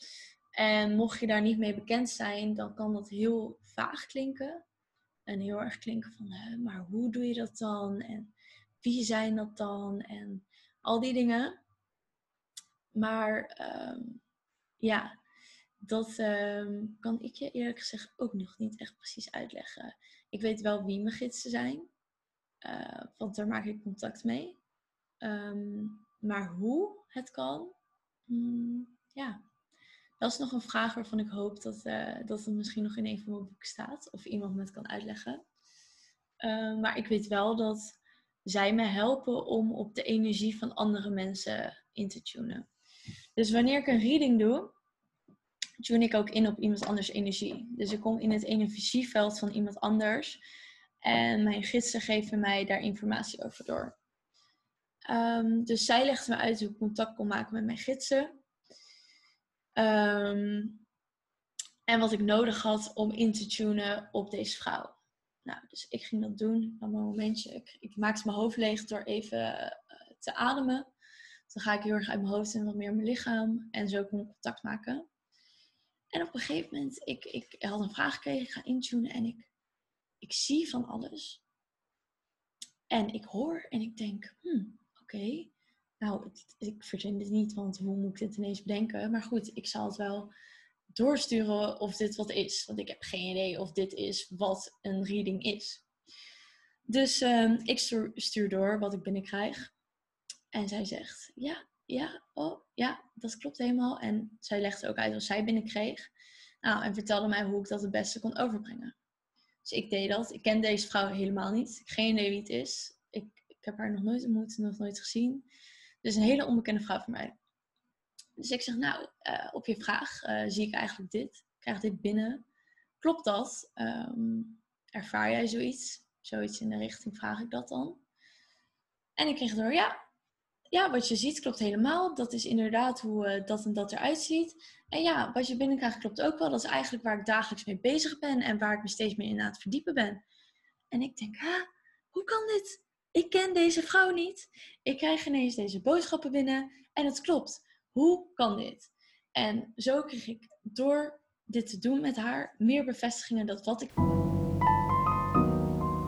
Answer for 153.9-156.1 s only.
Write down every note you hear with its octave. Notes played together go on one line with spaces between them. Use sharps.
G1 F#2 E3 B3 B5
B5
A5
C6
D#6
C6
D#2 D#3 F#3 B3 D#4 D#6
C6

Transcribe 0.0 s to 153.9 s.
En mocht je daar niet mee bekend zijn, dan kan dat heel vaag klinken. En heel erg klinken van, maar hoe doe je dat dan? En wie zijn dat dan? En al die dingen. Maar ehm, ja, dat ehm, kan ik je eerlijk gezegd ook nog niet echt precies uitleggen. Ik weet wel wie mijn gidsen zijn, uh, want daar maak ik contact mee. Ehm, maar hoe het kan, mm, ja, dat is nog een vraag waarvan ik hoop dat, uh, dat het misschien nog in een van mijn boeken staat. Of iemand het kan uitleggen. maar ik weet wel dat zij me helpen om op de energie van andere mensen in te tunen. Dus wanneer ik een reading doe, tune ik ook in op iemand anders energie. Dus ik kom in het energieveld van iemand anders. En mijn gidsen geven mij daar informatie over door. Um, dus zij legt me uit hoe ik contact kon maken met mijn gidsen. Um, en wat ik nodig had om in te tunen op deze vrouw. Nou, dus ik ging dat doen. Dan een momentje. Ik, ik maakte mijn hoofd leeg door even uh, te ademen. Dan ga ik heel erg uit mijn hoofd en wat meer mijn lichaam. En zo kon ik contact maken. En op een gegeven moment, ik, ik had een vraag gekregen, ik ga intunen en ik, ik zie van alles. En ik hoor en ik denk, hmm, oké. Nou, ik verzin dit niet, want hoe moet ik dit ineens bedenken? Maar goed, ik zal het wel doorsturen of dit wat is. Want ik heb geen idee of dit is wat een reading is. Dus uh, ik stuur door wat ik binnenkrijg. En zij zegt, ja, ja, oh, ja, dat klopt helemaal. En zij legde ook uit wat zij binnenkreeg. Nou, en vertelde mij hoe ik dat het beste kon overbrengen. Dus ik deed dat. Ik ken deze vrouw helemaal niet. Geen idee wie het is. Ik, ik heb haar nog nooit ontmoet, nog nooit gezien. Dus een hele onbekende vrouw voor mij. Dus ik zeg, nou, uh, op je vraag uh, zie ik eigenlijk dit. Ik krijg dit binnen. Klopt dat? Um, ervaar jij zoiets? Zoiets in de richting vraag ik dat dan. En ik kreeg door, ja, ja, wat je ziet klopt helemaal. Dat is inderdaad hoe uh, dat en dat eruit ziet. En ja, wat je binnenkrijgt klopt ook wel. Dat is eigenlijk waar ik dagelijks mee bezig ben en waar ik me steeds meer in aan het verdiepen ben. En ik denk, ha, hoe kan dit? Ik ken deze vrouw niet. Ik krijg ineens deze boodschappen binnen en het klopt. Hoe kan dit? En zo kreeg ik door dit te doen met haar meer bevestigingen dat wat ik